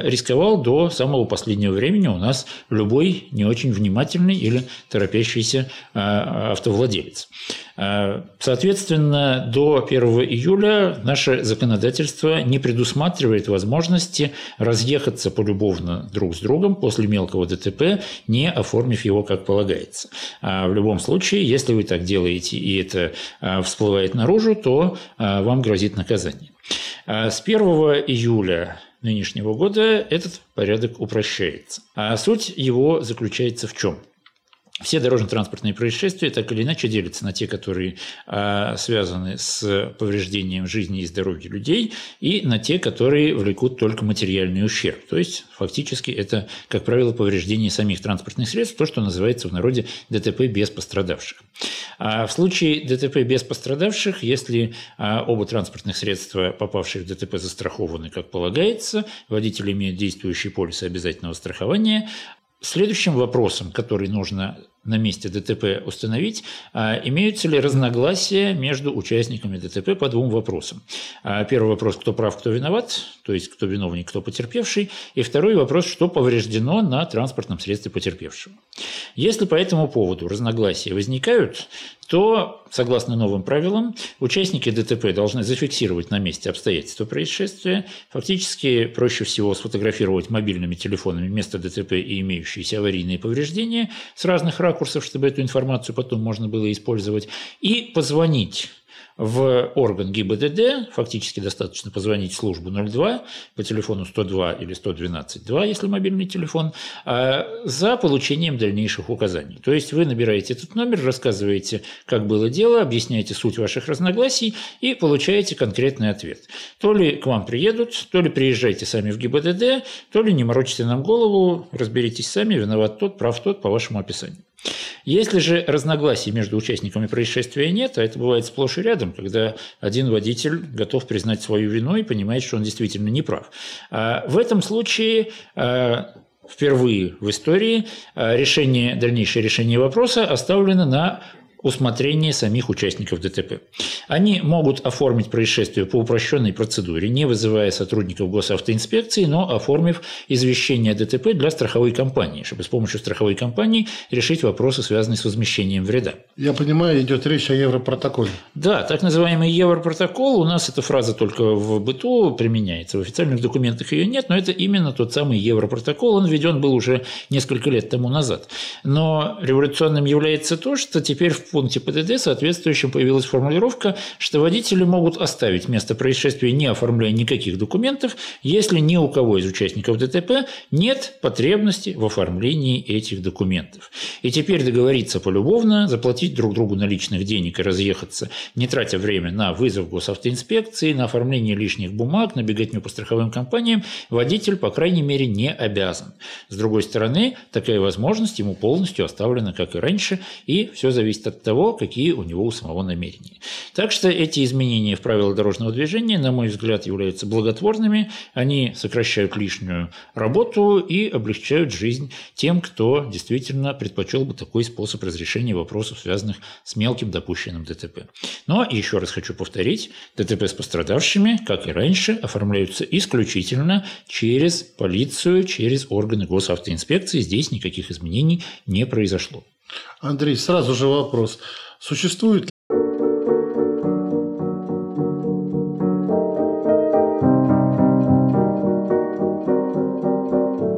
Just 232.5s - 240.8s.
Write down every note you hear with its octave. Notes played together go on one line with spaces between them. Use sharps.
A#3 D4 F#4 A4
A#3 D4 F#4 A4
A#3 D4 F#4 A4
A#3 D4 F#4 A4
F#3 A#3 D4
F#3 A#3 D4
F#3 A#3 D4
F#3 A#3 D4
D3 F#3 A#3
D3 F#3 A#3
D3 F#3 A#3
D3 F#3 A#3
A3 D#4 G4 A#4 D#5
A3 D#4 G4 A#4 D#5
A3 D#4 G4 A#4 D#5
A3 D#4 G4 A#4 D#5
C3 G3 C4 D#4
C3 G3 C4 D#4
C3 G3 C4 D#4
C3 G3 C4 D#4
G3 A#3 D#4 F#4
G3 A#3 D#4 F#4
G3 A#3 D#4 F#4
G3 A#3 D#4 F#4
G3 C4 F#4 A#4 D5
G3 C4 F#4 A#4 D5
G3 C4 F#4 A#4 D5
G3 C4 F#4 A#4 D5
A2 F#3 A3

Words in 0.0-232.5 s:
рисковал до самого последнего времени у нас любой не очень внимательный или торопящийся э, автовладелец. Соответственно, до 1 июля наше законодательство не предусматривает возможности разъехаться полюбовно друг с другом после мелкого ДТП, не оформив его как полагается. А в любом случае, если вы так делаете и это а, всплывает наружу, то а, вам грозит наказание. С 1 июля нынешнего года этот порядок упрощается. А суть его заключается в чем? Все дорожно-транспортные происшествия так или иначе делятся на те, которые а, связаны с повреждением жизни и здоровья людей, и на те, которые влекут только материальный ущерб. То есть, фактически, это, как правило, повреждение самих транспортных средств, то, что называется в народе ДТП без пострадавших. А в случае ДТП без пострадавших, если а, оба транспортных средства, попавшие в ДТП, застрахованы, как полагается, водитель имеет действующий полис обязательного страхования, Следующим вопросом, который нужно на месте ДТП установить, а, имеются ли разногласия между участниками ДТП по двум вопросам. А, первый вопрос, кто прав, кто виноват, то есть кто виновник, кто потерпевший. И второй вопрос, что повреждено на транспортном средстве потерпевшего. Если по этому поводу разногласия возникают, то, согласно новым правилам, участники ДТП должны зафиксировать на месте обстоятельства происшествия, фактически проще всего сфотографировать мобильными телефонами место ДТП и имеющиеся аварийные повреждения с разных ракурсов, чтобы эту информацию потом можно было использовать, и позвонить в орган ГИБДД, фактически достаточно позвонить в службу 02 по телефону 102 или 112 2, если мобильный телефон, а, за получением дальнейших указаний. То есть вы набираете этот номер, рассказываете, как было дело, объясняете суть ваших разногласий и получаете конкретный ответ. То ли к вам приедут, то ли приезжайте сами в ГИБДД, то ли не морочите нам голову, разберитесь сами, виноват тот, прав тот по вашему описанию. Если же разногласий между участниками происшествия нет, а это бывает сплошь и рядом, когда один водитель готов признать свою вину и понимает, что он действительно не прав. А в этом случае а, впервые в истории а, решение, дальнейшее решение вопроса оставлено на усмотрение самих участников ДТП. Они могут оформить происшествие по упрощенной процедуре, не вызывая сотрудников госавтоинспекции, но оформив извещение ДТП для страховой компании, чтобы с помощью страховой компании решить вопросы, связанные с возмещением вреда. Я понимаю, идет речь о Европротоколе. Да, так называемый Европротокол, у нас эта фраза только в быту применяется, в официальных документах ее нет, но это именно тот самый Европротокол, он введен был уже несколько лет тому назад. Но революционным является то, что теперь в пункте ПДД соответствующем появилась формулировка, что водители могут оставить место происшествия, не оформляя никаких документов, если ни у кого из участников ДТП нет потребности в оформлении этих документов. И теперь договориться полюбовно, заплатить друг другу наличных денег и разъехаться, не тратя время на вызов госавтоинспекции, на оформление лишних бумаг, на беготню по страховым компаниям, водитель, по крайней мере, не обязан. С другой стороны, такая возможность ему полностью оставлена, как и раньше, и все зависит от того, какие у него у самого намерения. Так что эти изменения в правила дорожного движения, на мой взгляд, являются благотворными. Они сокращают лишнюю работу и облегчают жизнь тем, кто действительно предпочел бы такой способ разрешения вопросов, связанных с мелким допущенным ДТП. Но еще раз хочу повторить, ДТП с пострадавшими, как и раньше, оформляются исключительно через полицию, через органы госавтоинспекции. Здесь никаких изменений не произошло. Андрей, сразу же вопрос. Существуют